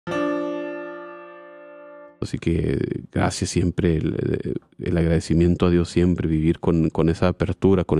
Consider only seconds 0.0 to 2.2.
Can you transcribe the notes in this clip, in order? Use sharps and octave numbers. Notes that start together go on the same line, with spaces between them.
F3 D4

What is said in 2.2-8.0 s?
Así que gracias siempre, el, agradecimiento a Dios siempre, vivir con, con, esa apertura, con